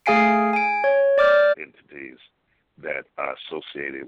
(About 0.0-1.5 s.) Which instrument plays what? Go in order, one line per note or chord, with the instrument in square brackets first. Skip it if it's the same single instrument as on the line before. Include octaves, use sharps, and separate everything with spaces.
[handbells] A3 G#4 F5 G#5 C7 D7
G#5 D7
C#5
D5 D6 F6 G6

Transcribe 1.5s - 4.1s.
entities that are associated